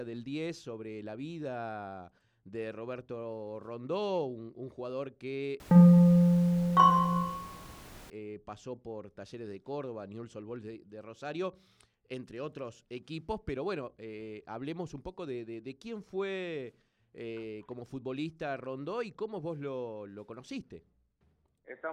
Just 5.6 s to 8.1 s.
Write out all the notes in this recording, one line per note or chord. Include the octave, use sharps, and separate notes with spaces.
F3
C6 C#6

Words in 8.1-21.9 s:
eh, pasó por Talleres de Córdoba, Newell's Old de, de Rosario, entre otros equipos, pero bueno, eh, hablemos un poco de, de- de quién fue eh, como futbolista Rondó y cómo vos lo, lo conociste. Está